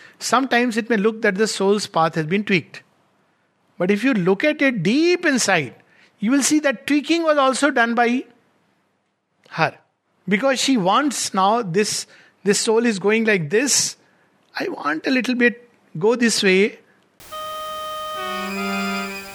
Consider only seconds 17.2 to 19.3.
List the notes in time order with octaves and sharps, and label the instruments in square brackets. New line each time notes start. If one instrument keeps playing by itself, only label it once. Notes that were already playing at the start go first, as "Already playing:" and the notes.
[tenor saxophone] D#5
[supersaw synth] G3 D7 D#7 [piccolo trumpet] F#4
[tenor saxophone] G#4 [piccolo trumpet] F5